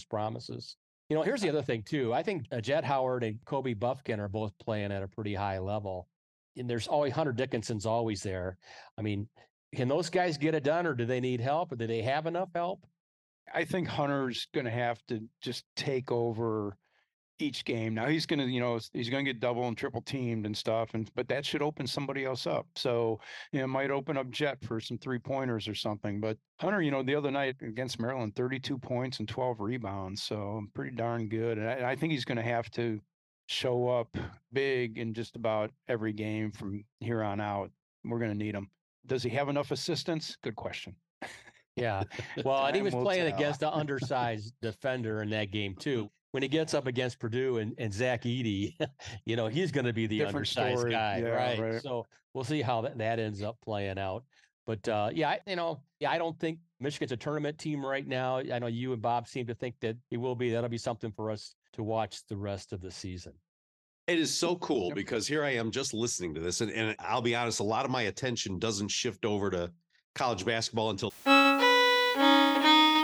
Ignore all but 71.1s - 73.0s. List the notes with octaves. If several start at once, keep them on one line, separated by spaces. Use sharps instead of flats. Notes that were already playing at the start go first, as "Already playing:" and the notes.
C#4 E6
B4
C#4 D#4
D#4